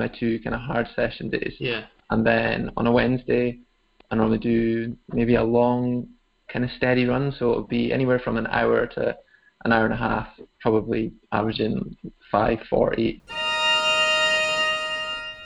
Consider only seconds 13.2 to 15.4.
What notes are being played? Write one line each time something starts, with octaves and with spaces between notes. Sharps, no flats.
D#5 A#5 D#6 F6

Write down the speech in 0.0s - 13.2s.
my two kind of hard session days. Yeah. And then on a Wednesday, I normally do maybe a long kind of steady run. So it'll be anywhere from an hour to an hour and a half, probably averaging 540